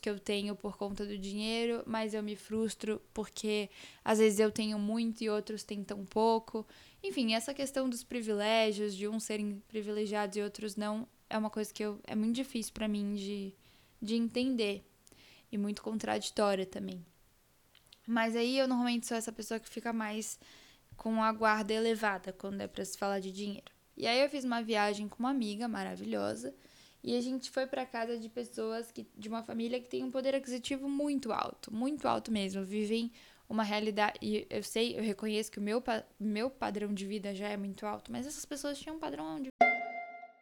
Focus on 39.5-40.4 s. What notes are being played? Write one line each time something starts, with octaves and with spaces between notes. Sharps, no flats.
F5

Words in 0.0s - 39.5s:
que eu tenho por conta do dinheiro, mas eu me frustro porque às vezes eu tenho muito e outros têm tão pouco. Enfim, essa questão dos privilégios, de uns serem privilegiados e outros não, é uma coisa que eu, é muito difícil para mim de, de entender e muito contraditória também. Mas aí eu normalmente sou essa pessoa que fica mais com a guarda elevada quando é para se falar de dinheiro. E aí eu fiz uma viagem com uma amiga maravilhosa e a gente foi para casa de pessoas que de uma família que tem um poder aquisitivo muito alto, muito alto mesmo, vivem uma realidade e eu sei, eu reconheço que o meu meu padrão de vida já é muito alto, mas essas pessoas tinham um padrão de